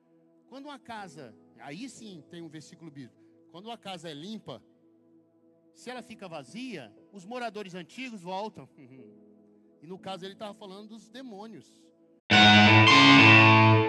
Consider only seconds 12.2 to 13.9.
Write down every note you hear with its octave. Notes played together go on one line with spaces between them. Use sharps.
G#2 F#5
A2
C#3 C6
A2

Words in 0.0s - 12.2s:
Quando uma casa, aí sim tem um versículo bíblico. Quando uma casa é limpa, se ela fica vazia, os moradores antigos voltam. e no caso ele estava falando dos demônios.